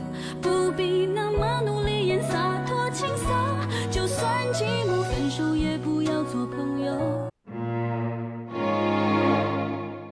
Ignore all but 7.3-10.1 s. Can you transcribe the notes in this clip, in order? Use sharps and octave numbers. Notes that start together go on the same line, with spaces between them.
A#2
G#2 D#3 C#4 F4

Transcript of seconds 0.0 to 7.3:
不必那么努力演洒脱轻松。就算寂寞，分手也不要做朋友。